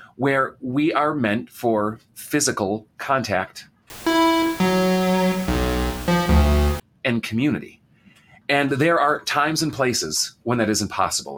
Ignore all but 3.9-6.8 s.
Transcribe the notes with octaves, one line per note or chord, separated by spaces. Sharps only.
E4
F#3
B1
F3
D2